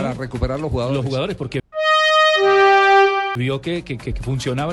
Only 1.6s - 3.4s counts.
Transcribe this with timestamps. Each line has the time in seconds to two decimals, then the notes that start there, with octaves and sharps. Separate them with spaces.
1.75 D#5
2.36 G4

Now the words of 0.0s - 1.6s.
Para recuperar los jugadores. Los jugadores, porque